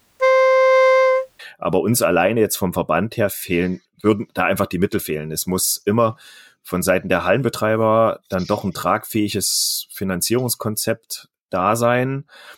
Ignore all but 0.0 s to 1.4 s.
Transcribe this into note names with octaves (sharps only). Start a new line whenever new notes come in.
C5